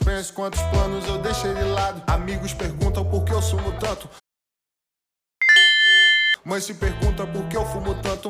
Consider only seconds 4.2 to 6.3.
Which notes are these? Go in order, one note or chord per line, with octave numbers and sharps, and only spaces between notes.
C7
A6
G7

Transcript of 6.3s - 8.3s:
Mãe se pergunta por que eu fumo tanto.